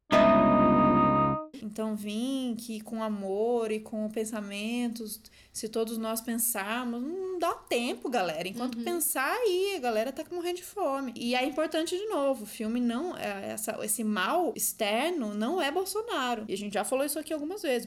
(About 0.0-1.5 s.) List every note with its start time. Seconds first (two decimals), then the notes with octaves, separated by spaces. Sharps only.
0.12 G1 C#2 D#4 B4 D#5 E5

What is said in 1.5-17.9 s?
Então, vim que com amor e com pensamentos, se todos nós pensarmos, não dá tempo, galera. Enquanto pensar aí, a galera tá morrendo de fome. E é importante, de novo, o filme não. é, Essa, esse mal externo não é Bolsonaro. E a gente já falou isso aqui algumas vezes.